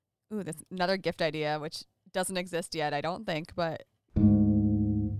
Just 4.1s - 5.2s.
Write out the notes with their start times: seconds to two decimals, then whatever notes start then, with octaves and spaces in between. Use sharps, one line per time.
4.16 D2 G#2